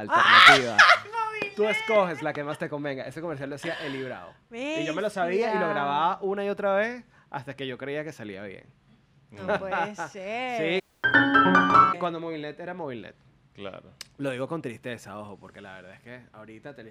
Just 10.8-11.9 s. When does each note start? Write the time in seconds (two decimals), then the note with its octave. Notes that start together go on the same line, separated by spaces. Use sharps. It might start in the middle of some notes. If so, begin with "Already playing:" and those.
11.04 G6
11.14 C#4 F#6 A6
11.34 E6 G6
11.45 F#3
11.55 D6 F#6
11.70 D6
11.74 C#6 E6